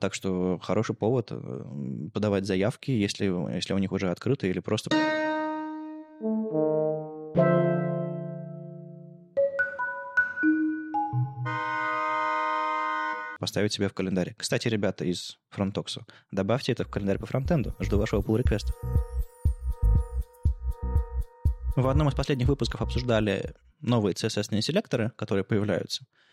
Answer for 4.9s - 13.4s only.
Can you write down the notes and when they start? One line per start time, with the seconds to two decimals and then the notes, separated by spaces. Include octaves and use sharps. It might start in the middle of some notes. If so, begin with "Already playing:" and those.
4.91 D#4 A#5
6.23 A3
6.53 D#3
7.35 D3 F3 C5 E5
9.37 C#5
9.59 F#6
9.79 B5
10.17 F#6
10.43 D#4
10.94 G#5
11.13 B2
11.46 D#4 B4 D#5 C6